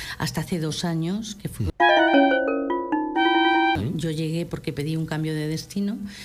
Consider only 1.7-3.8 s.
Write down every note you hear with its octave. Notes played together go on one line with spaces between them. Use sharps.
F4 F5 G#5
D#5 G5
E4 E5 F#5
G5
C#4 C#5
C5
A#4
F4
D#4
E4 G5
F4
E4
F4
E4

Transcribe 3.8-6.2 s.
yo llegué porque pedí un cambio de destino